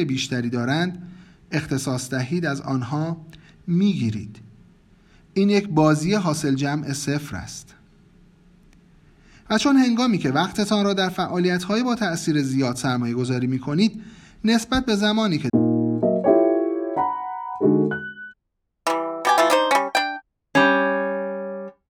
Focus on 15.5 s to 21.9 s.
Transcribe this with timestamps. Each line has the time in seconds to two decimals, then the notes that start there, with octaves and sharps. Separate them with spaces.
15.53 A#2 D#4
16.02 F#3 A#3 D#5 E5
16.24 E4 F4 G4 A4 C#5
16.96 F#5 A#5 B5
17.60 D3 G#3 D#4 F#4 A4
17.91 F#6
18.87 E3 G3
19.25 B2 G4 G#5
19.38 E3 A3 F4
19.50 D4 D#4 C5
19.71 G3 C#4
19.95 D4 G5
20.55 G3 C#4